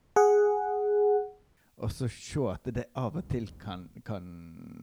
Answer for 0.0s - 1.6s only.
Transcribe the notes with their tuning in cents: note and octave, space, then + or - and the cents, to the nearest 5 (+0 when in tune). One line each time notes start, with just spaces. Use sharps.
G#4 +0 F#5 +0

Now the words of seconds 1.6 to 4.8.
Og så se at det av og til kan, kan,